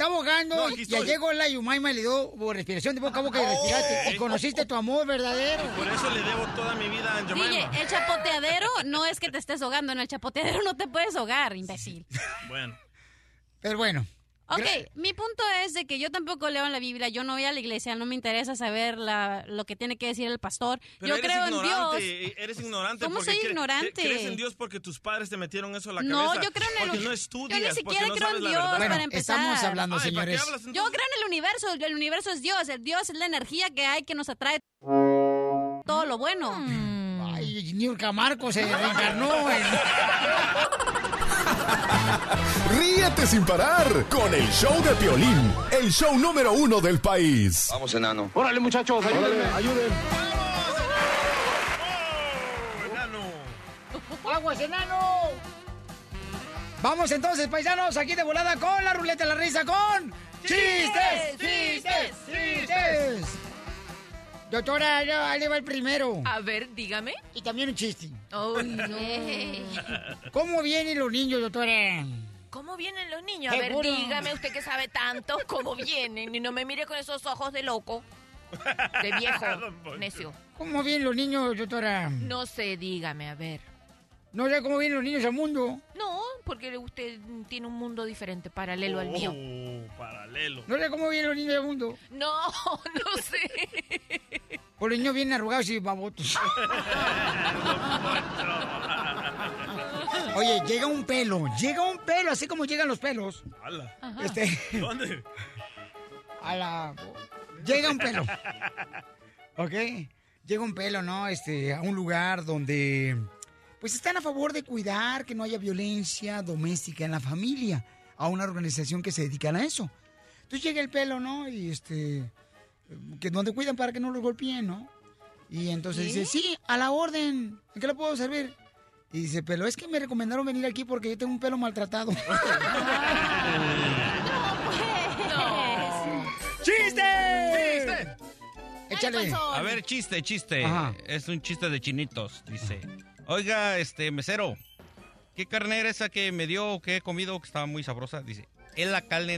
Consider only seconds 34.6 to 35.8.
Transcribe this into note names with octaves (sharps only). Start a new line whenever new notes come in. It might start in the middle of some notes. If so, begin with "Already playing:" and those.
C#3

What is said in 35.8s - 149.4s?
todo lo bueno. Ay, Niurka Marco se reencarnó en... Ríete sin parar con el show de Piolín, el show número uno del país. Vamos, enano. Órale, muchachos, ayúdenme, ayuden. ¡Aguas, enano! Vamos entonces, paisanos, aquí de volada con la ruleta de la risa con... ¡Chistes! ¡Chistes! ¡Chistes! Doctora, ahí le va el primero. A ver, dígame. Y también un chiste. Ay, no. ¿Cómo vienen los niños, doctora? ¿Cómo vienen los niños? A ver, Seguro. dígame usted que sabe tanto, ¿cómo vienen? Y no me mire con esos ojos de loco, de viejo, necio. ¿Cómo vienen los niños, doctora? No sé, dígame, a ver. No sé cómo vienen los niños al mundo. No, porque usted tiene un mundo diferente, paralelo al mío. Oh, paralelo. No sé cómo vienen los niños al mundo. No, no sé. Por los niños vienen arrugados y babotos. Oye, llega un pelo, llega un pelo, así como llegan los pelos. Ala. Este, ¿Dónde? a la... Llega un pelo. ¿Ok? Llega un pelo, ¿no? Este, a un lugar donde... Pues están a favor de cuidar que no haya violencia doméstica en la familia. a una organización que se dedican a eso. Entonces llega el pelo, ¿no? Y este, que donde cuidan para que no los golpeen, ¿no? Y entonces ¿Sí? dice, sí, a la orden, ¿en qué le puedo servir? Y dice, pero es que me recomendaron venir aquí porque yo tengo un pelo maltratado. ¡Chiste! Échale. A ver, chiste, chiste. Ajá. Es un chiste de chinitos, dice. Oiga, este, mesero, ¿qué carne era esa que me dio o que he comido que estaba muy sabrosa? Dice, es la carne